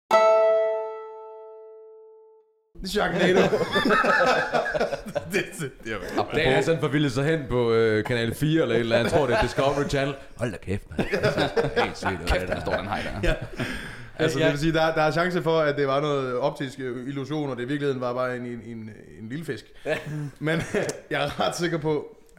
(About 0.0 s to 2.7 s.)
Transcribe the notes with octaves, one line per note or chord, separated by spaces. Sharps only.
A4 E5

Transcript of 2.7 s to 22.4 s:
Det er Sharknado. det, det, det er Det er sådan forvildet sig hen på øh, kanal 4 eller et eller andet. Jeg tror, det er Discovery Channel. Hold da kæft, mand. Helt sygt. Kæft, der står den hej der. Altså, Ja. det vil sige, der, der er chance for, at det var noget optisk øh, illusion, og det i virkeligheden var bare en, en, en, en lille fisk. Men jeg er ret sikker på,